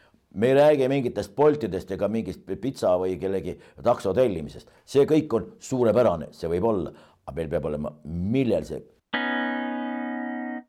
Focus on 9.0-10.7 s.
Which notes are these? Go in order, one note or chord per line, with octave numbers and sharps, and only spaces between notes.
B3 C#4 D#4